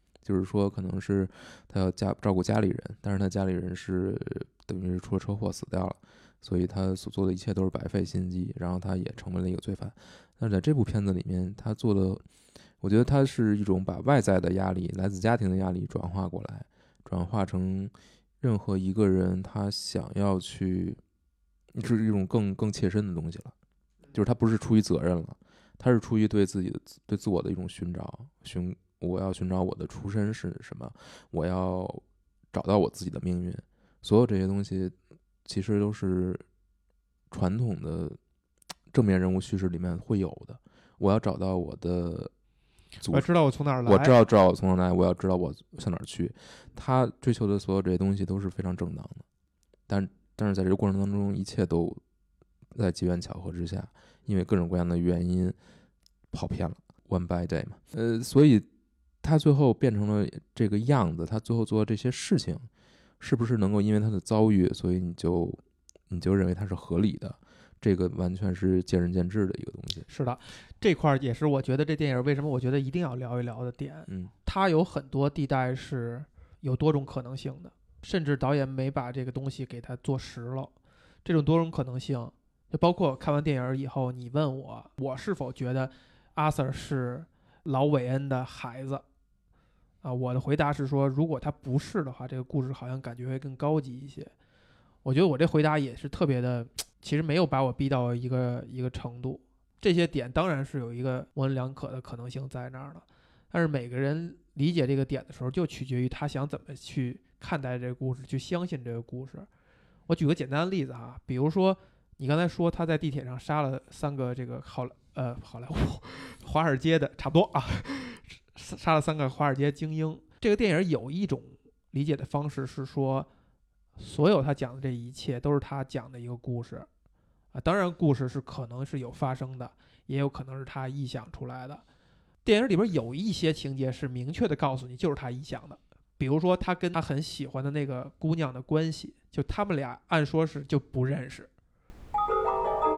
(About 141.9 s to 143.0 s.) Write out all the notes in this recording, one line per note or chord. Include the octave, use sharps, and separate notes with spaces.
G#5 D#6
G4 A4 B4 C5 D#6 E6
E5 G5 A#5 B5 D6
G#4 C#5 D#5 E5 G#5
D#4 G4 A4 D#5 A#5 D#6